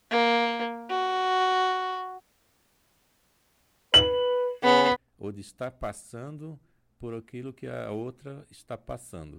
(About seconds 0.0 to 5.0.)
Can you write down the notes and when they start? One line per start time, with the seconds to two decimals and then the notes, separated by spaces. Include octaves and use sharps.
0.11 A#3
0.90 F#4
3.94 B4 F#7
4.64 C#3 B3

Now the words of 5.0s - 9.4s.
ou de estar passando por aquilo que a outra está passando.